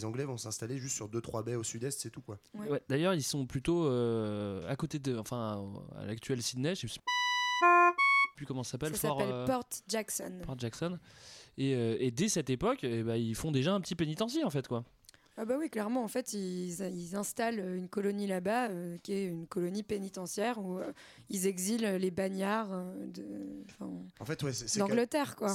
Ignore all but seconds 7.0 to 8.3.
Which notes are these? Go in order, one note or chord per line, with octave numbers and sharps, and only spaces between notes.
B5
F4
C#6